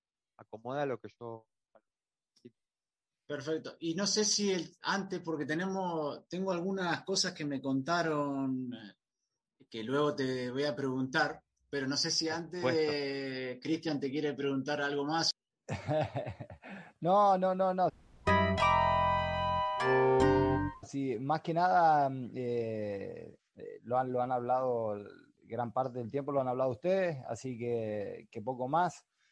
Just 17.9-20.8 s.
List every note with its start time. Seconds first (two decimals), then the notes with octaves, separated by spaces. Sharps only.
18.27 F#2 G3 E4 D#5 B5
18.58 F1 D#5 E5 G5 A#5 B5 D6
19.80 C3 A#3 A5
20.20 F#1 C4 D4 C5 A#5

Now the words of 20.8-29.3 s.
Sí, más que nada eh, eh, lo, han, lo han hablado, gran parte del tiempo lo han hablado ustedes, así que, poco más.